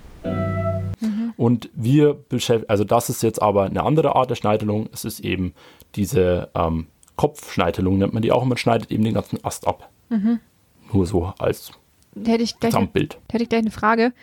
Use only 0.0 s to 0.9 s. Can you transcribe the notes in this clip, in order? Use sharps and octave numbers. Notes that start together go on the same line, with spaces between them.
G2 D#3 F#3 B3 E5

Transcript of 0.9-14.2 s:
Mhm. Und wir beschäftigen, also das ist jetzt aber eine andere Art der Schneitelung. Es ist eben diese ähm, Kopfschneitelung nennt man die auch und man schneidet eben den ganzen Ast ab. Mhm. Nur so als hätte ich gleich Gesamtbild. Hätte ich gleich eine Frage.